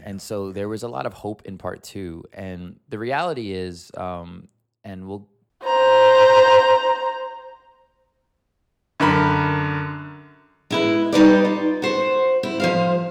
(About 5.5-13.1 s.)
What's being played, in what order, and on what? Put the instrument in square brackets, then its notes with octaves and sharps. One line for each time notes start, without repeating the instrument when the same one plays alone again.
[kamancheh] C5 A#5
[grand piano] F#2 D3 A#4 B5
[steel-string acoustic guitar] G#3 E4 B4
G3 D#4 B4 D5
F4
F#4 C5
E4
F3 C5 F5